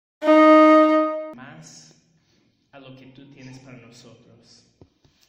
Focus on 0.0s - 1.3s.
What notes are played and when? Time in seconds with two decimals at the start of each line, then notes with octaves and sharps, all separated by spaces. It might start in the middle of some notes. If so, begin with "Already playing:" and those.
0.23 D#4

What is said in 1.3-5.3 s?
más a lo que tú tienes para nosotros.